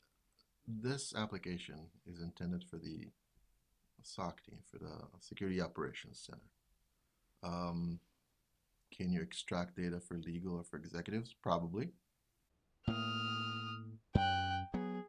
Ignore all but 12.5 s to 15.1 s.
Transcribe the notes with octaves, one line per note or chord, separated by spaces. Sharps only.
A2 A#3 D#6 F6
F#2 G5 F#6
F#3 B3 G#4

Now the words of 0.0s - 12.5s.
this application is intended for the SOC team, for the Security Operations Center. Um, can you extract data for legal or for executives? Probably,